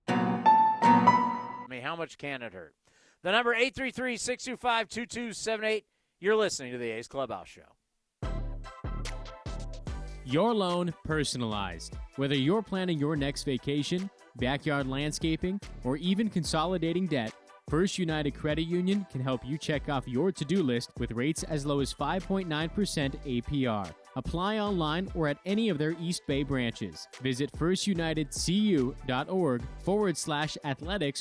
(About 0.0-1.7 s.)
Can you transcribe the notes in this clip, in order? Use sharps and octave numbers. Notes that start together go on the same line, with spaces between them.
C2 A#2 F#3 B3
A5
C2 A#2 F#3 B3 A#5
B5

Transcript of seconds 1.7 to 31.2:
mean, how much can it hurt? The number 833 625 2278. You're listening to the A's Clubhouse Show. Your loan personalized. Whether you're planning your next vacation, backyard landscaping, or even consolidating debt, First United Credit Union can help you check off your to do list with rates as low as 5.9% APR. Apply online or at any of their East Bay branches. Visit firstunitedcu.org forward slash athletics